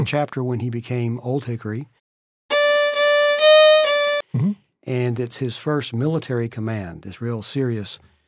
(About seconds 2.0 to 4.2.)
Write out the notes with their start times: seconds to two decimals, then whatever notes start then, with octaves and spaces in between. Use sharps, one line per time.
2.51 D5
2.95 D5
3.40 D#5
3.86 D5